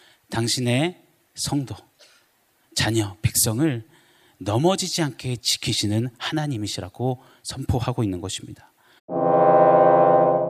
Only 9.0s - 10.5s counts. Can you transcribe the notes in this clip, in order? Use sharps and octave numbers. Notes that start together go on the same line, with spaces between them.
F2 C#3 E3 D#5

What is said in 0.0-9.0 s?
당신의 성도, 자녀, 백성을 넘어지지 않게 지키시는 하나님이시라고 선포하고 있는 것입니다.